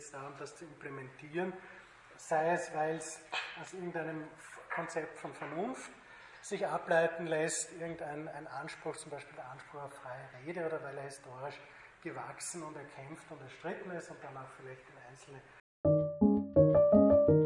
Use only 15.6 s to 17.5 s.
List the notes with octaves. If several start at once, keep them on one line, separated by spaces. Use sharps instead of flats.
D#3 D5
G#3 C#4
D#3 C#5
D5
G#3 C#4 D#5
D5
D#3 A#4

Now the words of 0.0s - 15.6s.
es darum, das zu implementieren, sei es, weil es aus irgendeinem Konzept von Vernunft sich ableiten lässt, irgendein ein Anspruch, zum Beispiel der Anspruch auf freie Rede, oder weil er historisch gewachsen und erkämpft und erstritten ist und dann auch vielleicht in einzelne